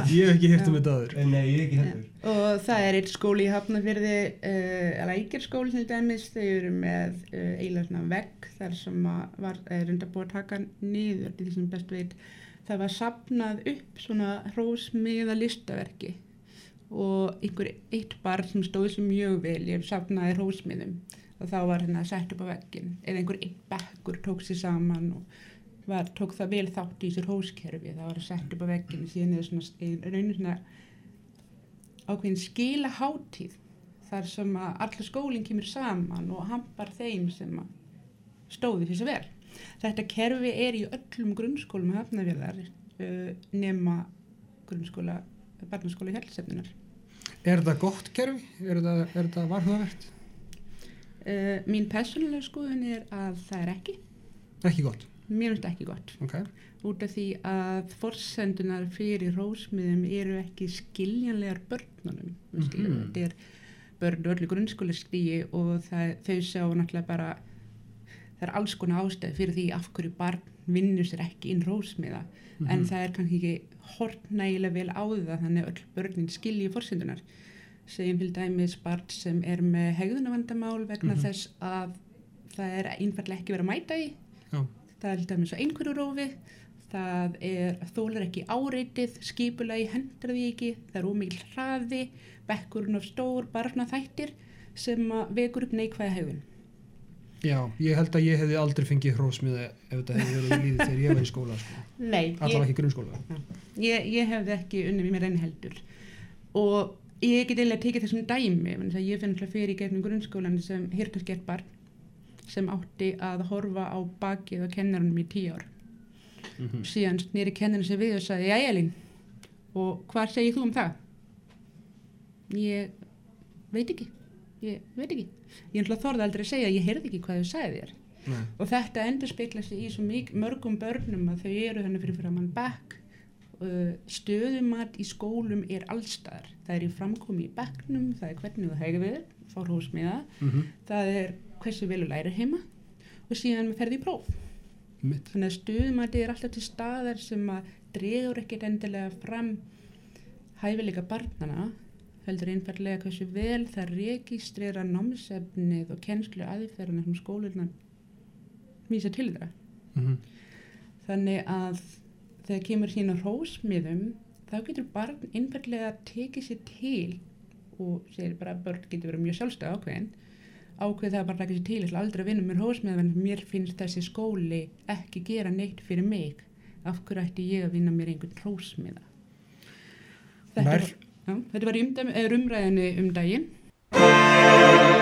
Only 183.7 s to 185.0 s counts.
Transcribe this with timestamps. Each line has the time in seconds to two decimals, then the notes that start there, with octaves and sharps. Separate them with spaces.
183.94 D3 F3 A3 C5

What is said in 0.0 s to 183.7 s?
Ég hef ekki heyrt um þetta aður. Nei, ég ekki heldur. og það er eitt skóli í Hafnarfyrði uh, lækjarskóli til dæmis. Þau eru með uh, eiginlega vegg þar sem að var er enda búið að taka niður til því sem best veit. Það var sapnað upp svona hrósmiða listaverki og einhver eitt barn sem stóð sem mjög vel ég sapnaði hrósmiðum og þá var hérna sett upp á veggin eða einhver einn bekkur tók sér saman og var, tók það vel þátt í sér hóskerfi það var sett upp á veggin síðan er ein- raunir svona ákveðin skila hátíð þar sem að allir skólinn kemur saman og hampar þeim sem stóði því sem vel. Þetta kerfi er í öllum grunnskólum hafnavélar uh, nema grunnskóla, barnaskóla hjálpsefninar. Er þetta gott kerfi? Er er þetta varhugavert? Uh, mín persónulega skoðun er að það er ekki. Ekki gott. Mér finnst ekki gott. Ok. Út af því að forsendunar fyrir rósmiðum eru ekki skiljanlegar börnunum. Mm Mhm. Þetta er börn öllu grunnskóla stíi og það, þau sjá náttúrulega bara það er alls konar ástæði fyrir því af hverju barn vinnur sér ekki inn rósmiða en Mhm. það er kannski ekki hort nægilega vel á það þannig að öll börnin skilji forsendunar segjum til dæmis barn sem er með hegðunavandamál vegna Mhm. þess að það er einfallega ekki verið að mæta í Já. það er til dæmis á einhverju rófi það er þólar ekki áreitið skipulagi hendur því ekki það er ómikil hraði bekkurinn of stór, barna þættir sem vekur upp neikvæða hegðun Já, ég held að ég hefði aldrei fengið hrósmiða ef þetta hefði verið í líði þegar ég var í skóla sko. Nei, ég, ekki grunnskóla. ég, ég hefði ekki unnið mér enn heldur og ég get eiginlega tekið þessum dæmi ég finn alltaf fyrir í gegnum grunnskólan sem hirtarskert barn sem átti að horfa á bakið á kennarunum í tíu ár. Mm síðan snýri kennarinn sem við og sagði, já Elín og hvað segir þú um það? Ég veit ekki ég veit ekki, ég ætla að þorða aldrei að segja ég heyrði ekki hvað þau sagði þér. Nei. og þetta endur speikla sig í svo mörgum börnum að þau eru þannig fyrir fyrir að mann bekk stöðumat í skólum er allstaðar það er í framkomi í bekknum það er hvernig þú hegður við fár húsmiða. Mm það er hversu vel þú lærir heima og síðan ferði í próf. Mitt Þannig að stuðmæti er alltaf til staðar sem að dregur ekkert endilega fram hæfileika barnana heldur einfallega hversu vel það registrera námsefnið og kennslu aðferðina sem skólunar vísa til það. mm Þannig að þegar kemur á hrósmiðum þá getur barn einfallega tekið sér til og segir bara að börn getur verið mjög sjálfstæð ákveðin ákveð það bara að taka sér til ég ætla aldrei að vinna með hrósmiðum en mér finnst þessi skóli ekki gera neitt fyrir mig. Af hverju ætti ég að vinna mér einhvern hrósmiða? Þetta, þetta var umdæmi- umræðinni um daginn